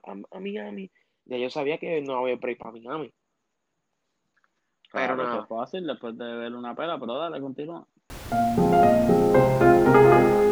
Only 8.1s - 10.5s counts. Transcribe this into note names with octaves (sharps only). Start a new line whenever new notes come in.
A#2 F5
F3 G#3 C4
F5
A#2 D#5
F3 G#3 C4
C3 C5
G#3 C4 F4
C3 A#4
G#4
F4
G#3 C4 G#4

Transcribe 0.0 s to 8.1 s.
a, Miami, ya yo sabía que no había break para Miami. Pero nada. Es fácil después de ver una pela, pero dale, continúa.